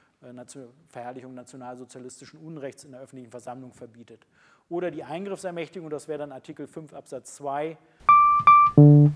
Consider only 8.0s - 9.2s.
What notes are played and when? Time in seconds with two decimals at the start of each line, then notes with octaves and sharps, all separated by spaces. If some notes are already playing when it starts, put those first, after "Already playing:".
8.09 D6
8.47 D6
8.78 D3